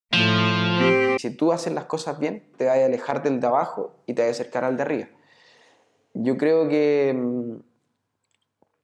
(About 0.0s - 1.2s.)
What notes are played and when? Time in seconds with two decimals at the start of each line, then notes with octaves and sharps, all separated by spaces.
0.14 A2 F3
0.76 C4 G4